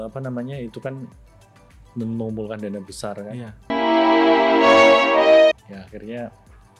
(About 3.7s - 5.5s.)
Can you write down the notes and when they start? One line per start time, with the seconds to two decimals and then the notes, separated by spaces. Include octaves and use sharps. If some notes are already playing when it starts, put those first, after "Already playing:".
Already playing: A#3 C#4 E4 G4
4.61 C#5
5.16 D#5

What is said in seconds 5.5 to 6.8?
Ya akhirnya